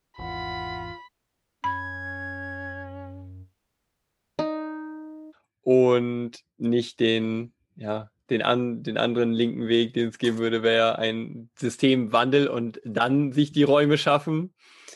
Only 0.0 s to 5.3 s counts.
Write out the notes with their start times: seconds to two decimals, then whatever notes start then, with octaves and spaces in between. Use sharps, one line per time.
0.19 G#1 E2 F4 F#5 B5
1.64 F#2 C#4 B5 G#6
4.39 D#4